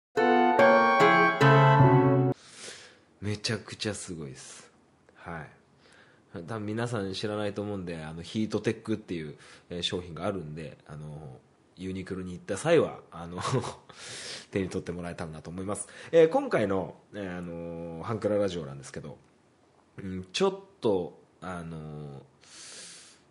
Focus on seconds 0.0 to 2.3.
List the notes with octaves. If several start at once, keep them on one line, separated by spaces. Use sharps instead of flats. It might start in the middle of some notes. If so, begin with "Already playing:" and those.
B3 F4 A4 F#5
A#3 C#5 G5 C#6
F3 E4 G#4
C#3 A3 A4 C5 E5 B5
C3 C#4 F#4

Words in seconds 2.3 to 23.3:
めちゃくちゃすごいです。はい。多分皆さん知らないと思うんで、あの、ヒートテックっていう、商品があるんで、あの、ユニクロに行った際は、あの手に取ってもらえたらなと思います。えー、今回の、えー、あのハンクララジオなんですけど、うん、ちょっと、あの